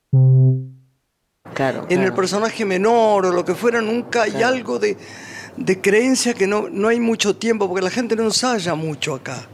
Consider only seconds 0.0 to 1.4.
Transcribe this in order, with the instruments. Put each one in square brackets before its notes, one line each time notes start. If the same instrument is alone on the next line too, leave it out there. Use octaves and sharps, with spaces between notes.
[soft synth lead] C3